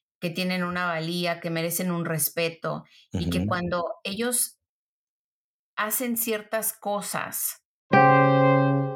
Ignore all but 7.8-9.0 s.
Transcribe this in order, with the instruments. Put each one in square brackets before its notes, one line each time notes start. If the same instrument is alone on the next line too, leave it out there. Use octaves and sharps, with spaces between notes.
[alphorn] C#3 [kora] G4 [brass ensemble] C5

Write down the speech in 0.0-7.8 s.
que tienen una valía, que merecen un respeto y que cuando ellos hacen ciertas cosas,